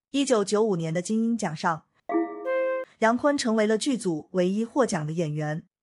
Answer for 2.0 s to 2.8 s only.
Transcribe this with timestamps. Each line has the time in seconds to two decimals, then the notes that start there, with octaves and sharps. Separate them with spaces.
2.09 E4 G#4 F5
2.44 C5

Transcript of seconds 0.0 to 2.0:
一九九五年的金鹰奖上。